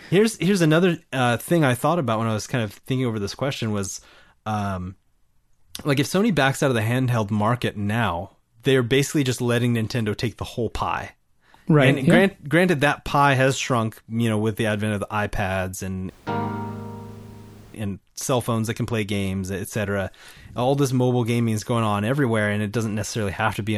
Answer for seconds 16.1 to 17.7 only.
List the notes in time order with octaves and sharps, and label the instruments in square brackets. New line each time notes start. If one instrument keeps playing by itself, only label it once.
[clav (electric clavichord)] G#2 D#3 G3 A#3 A#4